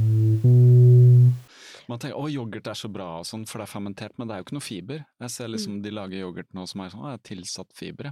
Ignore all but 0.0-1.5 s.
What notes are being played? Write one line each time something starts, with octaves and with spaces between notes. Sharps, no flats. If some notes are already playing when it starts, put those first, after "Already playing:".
Already playing: A2
B2